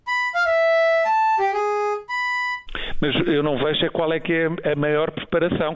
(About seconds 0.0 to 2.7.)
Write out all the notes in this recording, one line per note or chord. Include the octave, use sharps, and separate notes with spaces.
B5
F5
E5
A5
G4
G#4
B5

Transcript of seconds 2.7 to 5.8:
Mas eu não vejo é qual é que é a maior preparação.